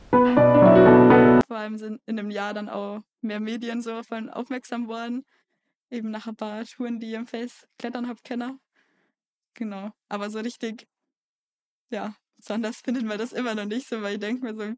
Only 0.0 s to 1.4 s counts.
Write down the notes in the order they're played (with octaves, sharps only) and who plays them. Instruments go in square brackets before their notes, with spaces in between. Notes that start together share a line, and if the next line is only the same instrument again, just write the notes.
[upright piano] B3 [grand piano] B4
[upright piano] B2 [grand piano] D5
[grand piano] D4
[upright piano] F#3 [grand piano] E4
[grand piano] F#4
[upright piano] B2 [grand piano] A4
[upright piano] B3 [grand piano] A4
[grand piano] A4